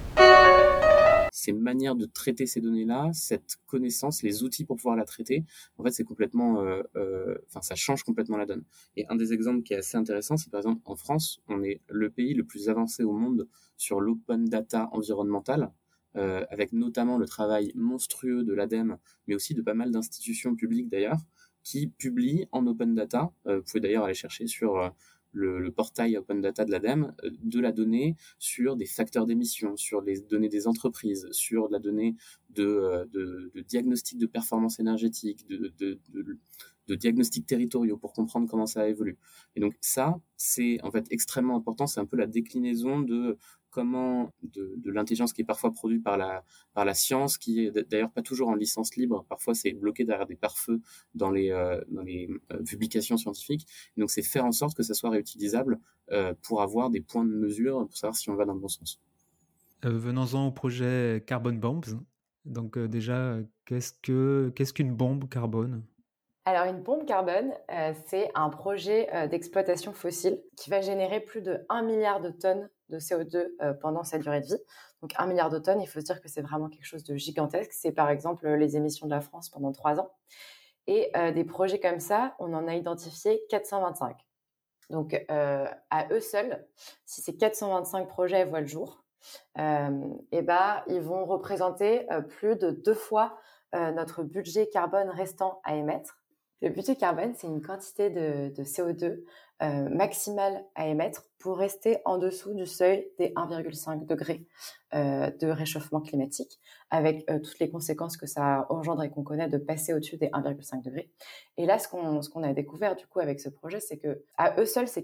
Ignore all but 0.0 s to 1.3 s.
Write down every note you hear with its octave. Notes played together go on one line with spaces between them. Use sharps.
F#4 D#5
D5
C#5
D5
D#5
D5
D#5
E5